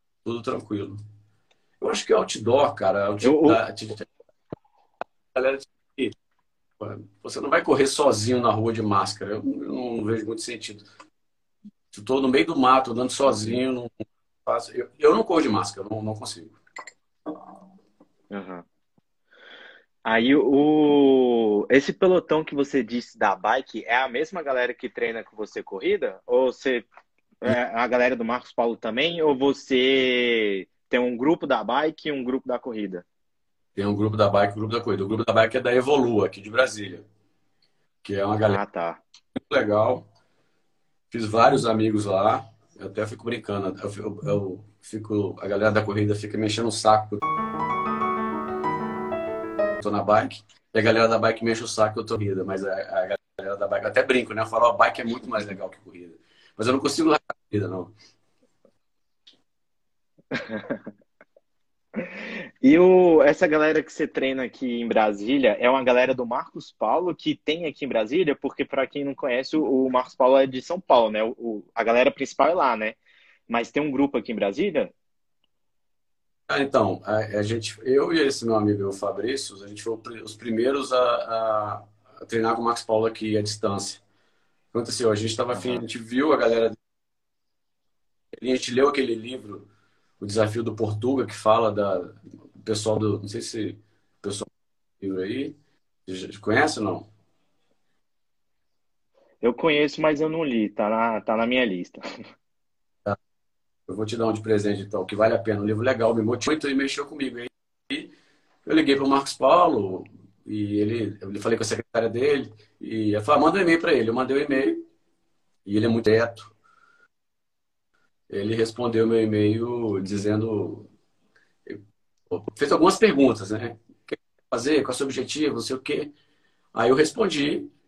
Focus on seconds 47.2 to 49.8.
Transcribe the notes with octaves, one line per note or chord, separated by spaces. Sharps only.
D#3 C#6
A3
D#3
B5
F#4 C#6
A3 D#6
F#4 C#6
A3
D#4
F#4
D#3 B5
A3
F#4
E4 E5
A4
E4
G#3 D#5